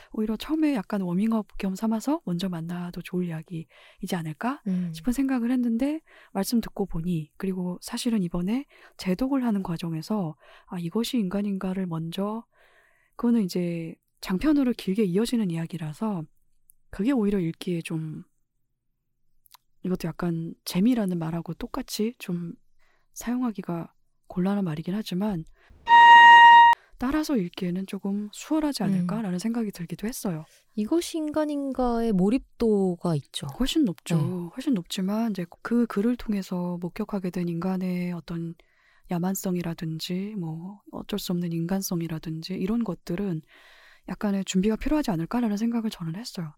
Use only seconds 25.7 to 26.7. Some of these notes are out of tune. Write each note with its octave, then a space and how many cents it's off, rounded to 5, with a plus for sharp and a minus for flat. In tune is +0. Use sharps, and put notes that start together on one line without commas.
A#5 +15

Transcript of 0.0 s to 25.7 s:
오히려 처음에 약간 워밍업 겸 삼아서 먼저 만나도 좋을 이야기이지 않을까 음. 싶은 생각을 했는데 말씀 듣고 보니 그리고 사실은 이번에 제독을 하는 과정에서 아 이것이 인간인가를 먼저 그거는 이제 장편으로 길게 이어지는 이야기라서 그게 오히려 읽기에 좀 이것도 약간 재미라는 말하고 똑같이 좀 사용하기가 곤란한 말이긴 하지만